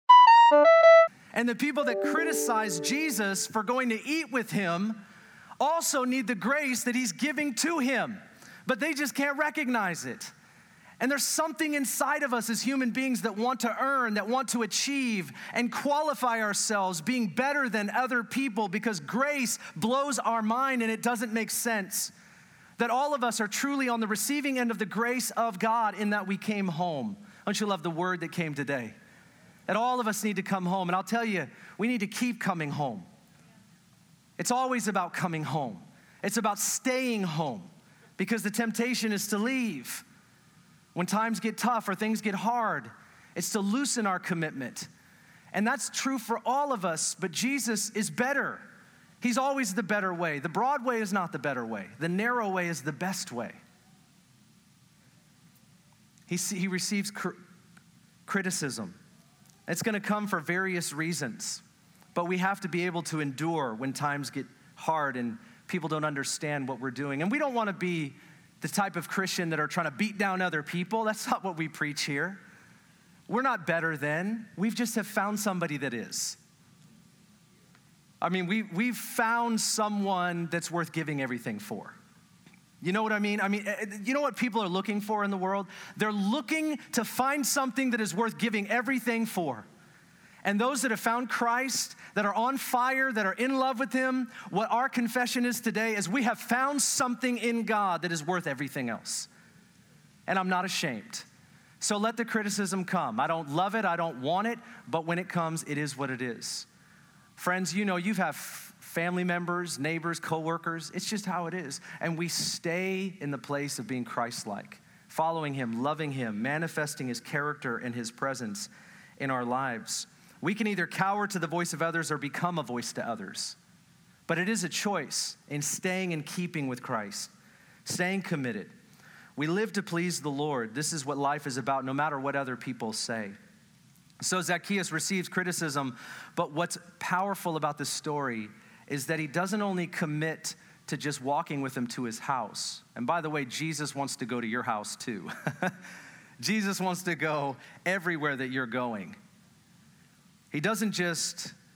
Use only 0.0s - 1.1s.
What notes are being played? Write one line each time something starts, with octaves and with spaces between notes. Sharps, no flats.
B5
A#5
D4
E5
E5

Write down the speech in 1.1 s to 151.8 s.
And the people that criticize Jesus for going to eat with him also need the grace that he's giving to him, but they just can't recognize it. And there's something inside of us as human beings that want to earn, that want to achieve and qualify ourselves being better than other people because grace blows our mind and it doesn't make sense. That all of us are truly on the receiving end of the grace of God in that we came home. Don't you love the word that came today? That all of us need to come home. And I'll tell you, we need to keep coming home. It's always about coming home, it's about staying home because the temptation is to leave. When times get tough or things get hard, it's to loosen our commitment. And that's true for all of us, but Jesus is better. He's always the better way. The broad way is not the better way, the narrow way is the best way. He, he receives cr- criticism. It's going to come for various reasons, but we have to be able to endure when times get hard and people don't understand what we're doing. And we don't want to be the type of Christian that are trying to beat down other people. That's not what we preach here. We're not better than, we've just have found somebody that is. I mean, we, we've found someone that's worth giving everything for. You know what I mean? I mean, eh, eh, you know what people are looking for in the world? They're looking to find something that is worth giving everything for. And those that have found Christ, that are on fire, that are in love with Him, what our confession is today is we have found something in God that is worth everything else. And I'm not ashamed. So let the criticism come. I don't love it, I don't want it, but when it comes, it is what it is. Friends, you know, you have family members, neighbors, coworkers. It's just how it is. And we stay in the place of being Christ like, following Him, loving Him, manifesting His character and His presence in our lives. We can either cower to the voice of others or become a voice to others. But it is a choice in staying in keeping with Christ, staying committed. We live to please the Lord. This is what life is about, no matter what other people say. So Zacchaeus receives criticism, but what's powerful about this story is that he doesn't only commit to just walking with him to his house. And by the way, Jesus wants to go to your house too. Jesus wants to go everywhere that you're going. He doesn't just